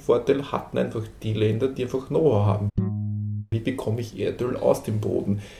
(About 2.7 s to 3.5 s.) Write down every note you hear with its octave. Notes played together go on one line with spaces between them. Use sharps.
G#2 F#3